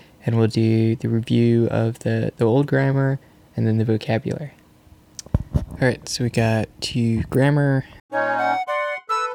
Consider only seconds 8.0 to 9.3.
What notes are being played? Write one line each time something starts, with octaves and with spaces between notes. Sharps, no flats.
A#2 C#4 D#4 C#5
F#5
D5 F#5 C6
A4 B4 E6